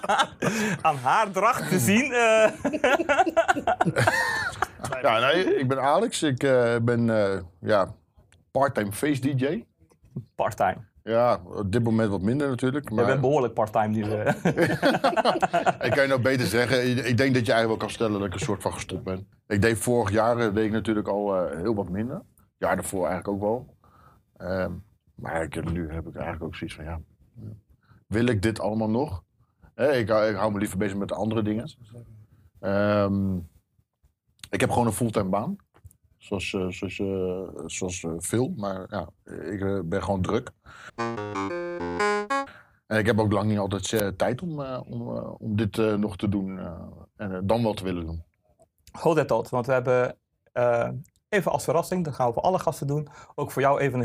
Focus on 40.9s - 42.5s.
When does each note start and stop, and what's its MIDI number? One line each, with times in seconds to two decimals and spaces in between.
40.98 41.12 46
41.17 41.33 44
41.35 41.48 43
41.50 41.77 53
41.79 41.99 41
41.99 42.21 56
42.30 42.41 61